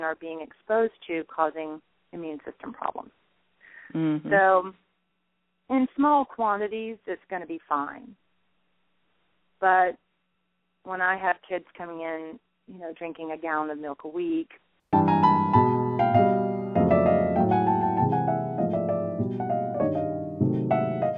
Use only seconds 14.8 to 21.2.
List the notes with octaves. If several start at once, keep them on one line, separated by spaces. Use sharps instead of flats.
G2 E3 G3 G5 A5
G#5 A#5
A5 B5
B2 G#3 A5 B5
F5 G5
B2 G3 D#5 F5
F2 C#3 F#3 A3 D#5 F5
D5 E5
D#5 F5
A2 F#3 A3 F5 G5
F#5 G#5
G5 A5
G5 A5
C3 E3 G#3 G5 A5
F#5 G#5
E5 F#5
G#2 F3 A3 D#5 F5
D5 E5
D5 E5
B2 G3
F#5
D#5 F5
D5
G2 D#3 G3 C#5 D#5
D#5 F5
C3 D#3 F#3 A3
E5 F#5
D#5 F5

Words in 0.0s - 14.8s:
are being exposed to causing immune system problems. Mhm. So in small quantities, it's going to be fine. But when I have kids coming in, you know, drinking a gallon of milk a week